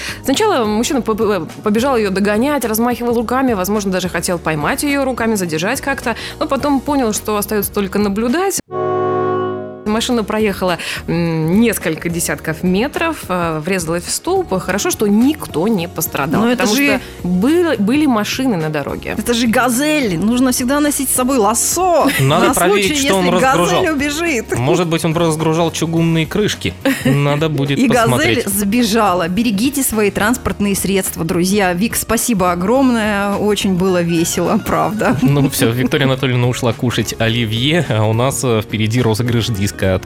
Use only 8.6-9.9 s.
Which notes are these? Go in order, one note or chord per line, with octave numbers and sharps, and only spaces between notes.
G#2 D3 G#3 C4 F#4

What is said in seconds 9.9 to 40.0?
Машина проехала несколько десятков метров, э, врезалась в столб. Хорошо, что никто не пострадал, Но это потому же- что были, были машины на дороге. Это же газель. Нужно всегда носить с собой лассо. Надо на проверить, случай, что он если разгружал. газель убежит. Может быть, он разгружал чугунные крышки. Надо будет И посмотреть. газель сбежала. Берегите свои транспортные средства, друзья. Вик, спасибо огромное. Очень было весело, правда. Ну все, Виктория Анатольевна ушла кушать оливье, а у нас э, впереди розыгрыш диска от